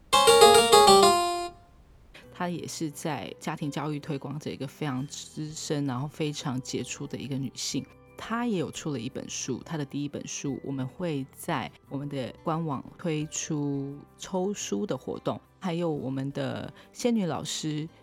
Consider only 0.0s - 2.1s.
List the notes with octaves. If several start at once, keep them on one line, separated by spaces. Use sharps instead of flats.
C#4 C5
C#4 A#4
A#3 G#4
A#3 A#4
C#4 G#4
G3 G4
F4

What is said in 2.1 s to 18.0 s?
她也是在家庭教育推广者一个非常资深，然后非常杰出的一个女性。她也有出了一本书，她的第一本书，我们会在我们的官网推出抽书的活动，还有我们的仙女老师。